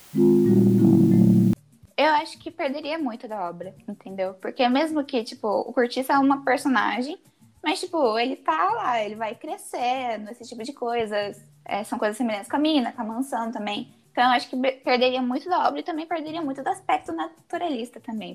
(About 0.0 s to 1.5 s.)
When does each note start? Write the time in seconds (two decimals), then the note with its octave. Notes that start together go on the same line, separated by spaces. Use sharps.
0.13 D#3 G#3 C4 F4
0.45 A#2 G3 A#3 D#4 F#4
0.78 D3 F#3 A#3 C#4 E4
1.11 A#2 F#3 A3